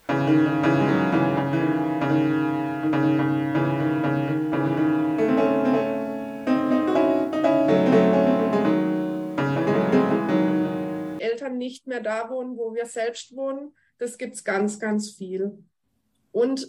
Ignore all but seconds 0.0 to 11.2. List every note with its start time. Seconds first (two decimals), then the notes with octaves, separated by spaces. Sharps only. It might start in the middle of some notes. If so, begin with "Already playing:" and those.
0.09 C#3 E3
0.27 D#3
0.46 D#3
0.63 C#3 E3
0.80 G#3
0.88 D#3 F#3
1.12 C#3 E3
1.37 C#3
1.53 E3
1.61 D#3
2.01 C#3
2.09 D#3
2.83 D#3
2.93 C#3
3.03 D#3
3.19 C#3
3.55 C#3 E3
3.80 D#3
4.04 C#3
4.28 D#3
4.52 C#3 E3
4.66 E3
4.77 D#3
5.18 A3
5.28 C4
5.37 A3 C#4
5.65 C4
5.73 A3 C#4
6.47 C4 D#4
6.70 C4 D#4
6.87 F#4
6.95 C#4 E4
7.33 D#4
7.44 C#4 E4
7.68 F#3 A3
7.86 C4
7.92 F#3 A3
8.13 C#4
8.26 C4
8.39 A3
8.53 G#3
8.65 D#3 F#3
9.38 C#3
9.56 C#3 E3
9.67 G#3
9.74 F#3 A3
9.92 G#3 C4
10.10 E3 G#3
10.29 D#3 F#3
10.48 D#3
10.65 D#3